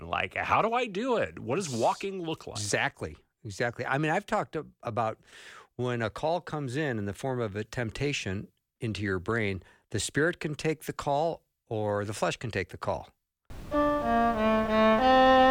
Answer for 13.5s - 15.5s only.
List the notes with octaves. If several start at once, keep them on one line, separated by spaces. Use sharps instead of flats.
D4
A#3
A3
A3
C4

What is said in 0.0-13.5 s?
Like, how do I do it? What does walking look like? Exactly. Exactly. I mean, I've talked about when a call comes in in the form of a temptation into your brain, the spirit can take the call or the flesh can take the call.